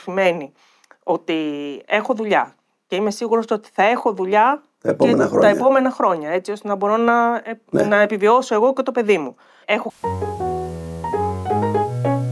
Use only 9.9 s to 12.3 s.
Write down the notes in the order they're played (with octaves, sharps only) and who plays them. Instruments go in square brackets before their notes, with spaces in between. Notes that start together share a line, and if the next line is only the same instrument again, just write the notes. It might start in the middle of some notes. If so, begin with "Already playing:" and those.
[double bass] F#2 [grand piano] A#4 A#5
[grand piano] G#4 G#5
[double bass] E2 [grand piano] F#4 F#5
[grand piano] A#5
[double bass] F#2 [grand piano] G#4 G#5
[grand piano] F#5
[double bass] G#2 [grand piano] G#4 G#5
[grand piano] A#4 A#5
G#4 G#5
[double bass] B2
[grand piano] C#4 C#5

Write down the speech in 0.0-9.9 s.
σημαίνει ότι έχω δουλειά και είμαι σίγουρος ότι θα έχω δουλειά τα επόμενα, και χρόνια. τα επόμενα χρόνια, έτσι ώστε να μπορώ να, ναι. να επιβιώσω εγώ και το παιδί μου. Έχω